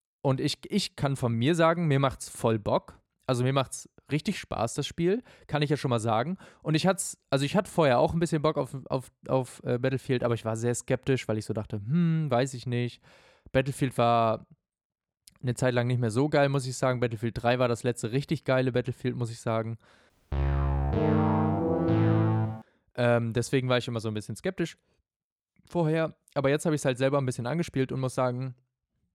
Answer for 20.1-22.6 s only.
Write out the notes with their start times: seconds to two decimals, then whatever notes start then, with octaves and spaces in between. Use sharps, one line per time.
20.32 C#2
20.93 G2 D#3 A3
21.54 F2 E3
21.88 A2